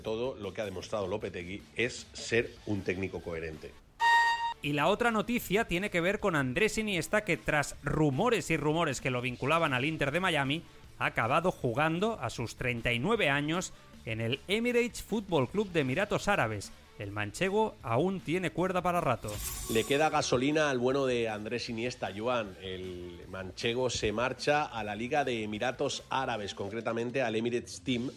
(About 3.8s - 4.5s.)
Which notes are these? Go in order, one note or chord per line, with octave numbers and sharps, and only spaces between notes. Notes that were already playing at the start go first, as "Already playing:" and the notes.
A#5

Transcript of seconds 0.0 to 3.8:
todo lo que ha demostrado Lopetegui es ser un técnico coherente.